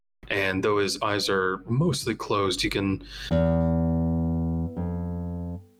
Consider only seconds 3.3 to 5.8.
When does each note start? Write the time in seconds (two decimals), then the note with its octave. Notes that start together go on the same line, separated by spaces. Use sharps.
3.31 E2
4.77 F2